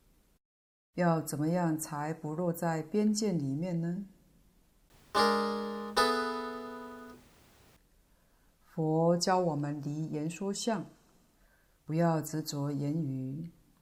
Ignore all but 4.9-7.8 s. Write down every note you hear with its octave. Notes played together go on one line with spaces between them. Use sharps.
G#3 D4 G#4 A#4
B3 G#4 A4 B4 E5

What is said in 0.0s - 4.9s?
要怎么样才不落在边界里面呢？